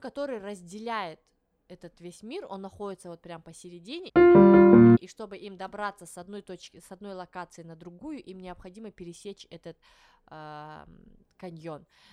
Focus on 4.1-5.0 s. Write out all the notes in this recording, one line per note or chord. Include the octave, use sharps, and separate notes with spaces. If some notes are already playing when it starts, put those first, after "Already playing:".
F4
G3
F4
A#2